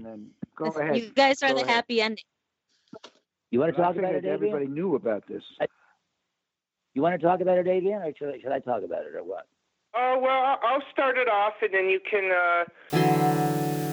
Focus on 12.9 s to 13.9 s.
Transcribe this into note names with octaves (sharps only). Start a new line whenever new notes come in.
D3 E3 F#3 C6